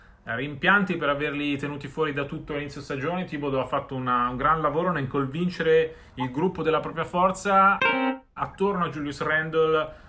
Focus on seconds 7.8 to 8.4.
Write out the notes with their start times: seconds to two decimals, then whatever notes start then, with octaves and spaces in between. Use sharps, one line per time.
7.82 C5
7.85 A#4
7.89 C#4
7.93 C4